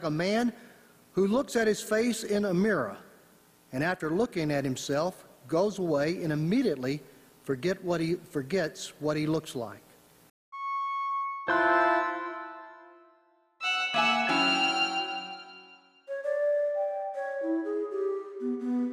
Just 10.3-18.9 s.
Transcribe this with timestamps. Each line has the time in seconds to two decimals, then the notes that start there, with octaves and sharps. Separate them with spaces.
10.53 C#6
11.48 E4 F4 C5 A5 C6 E6 F#6
13.61 F#5 E6
13.94 A#3 E5 F#5 G#5 E6
14.29 F#3 C#4 E4 G5 F6
16.08 C#5
16.24 D5
16.76 G5
17.15 C#5
17.42 E4
17.65 G#4
17.91 G4
18.41 B3
18.60 B3